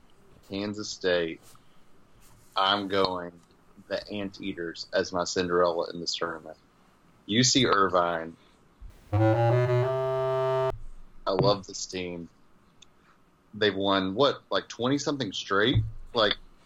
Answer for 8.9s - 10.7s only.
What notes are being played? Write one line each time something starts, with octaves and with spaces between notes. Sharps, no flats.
G#2
A2
A#2
B2
B2
C3